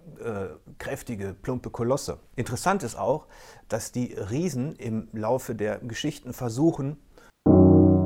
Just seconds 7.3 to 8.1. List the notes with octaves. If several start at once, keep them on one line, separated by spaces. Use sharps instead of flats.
F#2 D#3 F#3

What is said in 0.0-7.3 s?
äh, kräftige, plumpe Kolosse. Interessant ist auch, dass die Riesen im Laufe der Geschichten versuchen,